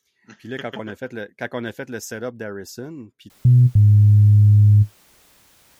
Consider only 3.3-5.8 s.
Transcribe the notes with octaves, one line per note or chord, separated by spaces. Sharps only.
B2
G#2